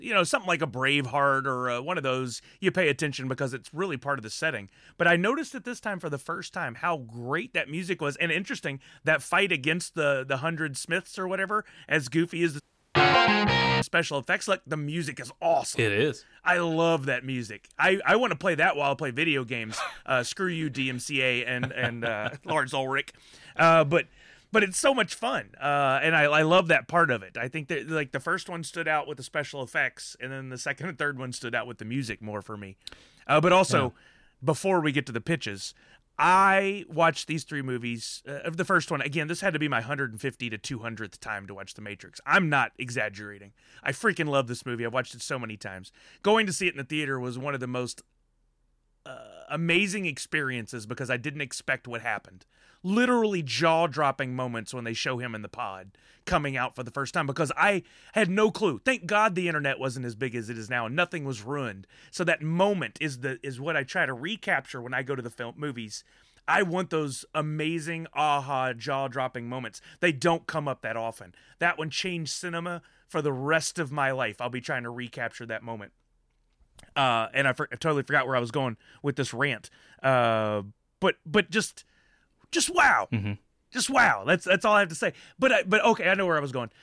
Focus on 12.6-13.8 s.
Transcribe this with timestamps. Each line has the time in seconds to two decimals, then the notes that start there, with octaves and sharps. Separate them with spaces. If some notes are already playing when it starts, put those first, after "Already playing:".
12.96 D3 C#4 F4 A4 F#5
13.13 A#4 C5 F5 G5 C6
13.28 G#3 G#5 A#5
13.48 C2 A#4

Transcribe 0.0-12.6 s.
You know, something like a Braveheart or uh, one of those, you pay attention because it's really part of the setting. But I noticed it this time for the first time how great that music was. And interesting, that fight against the, the Hundred Smiths or whatever, as goofy as the